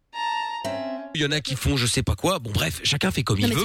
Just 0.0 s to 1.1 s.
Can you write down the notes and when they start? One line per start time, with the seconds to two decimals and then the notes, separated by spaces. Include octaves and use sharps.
0.14 A5 A#5
0.64 C4 C#4 E5